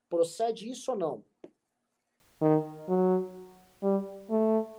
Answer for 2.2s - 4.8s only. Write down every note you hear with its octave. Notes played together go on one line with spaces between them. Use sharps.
D#3
F#3
G3
A3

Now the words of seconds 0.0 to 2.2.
Procede isso ou não?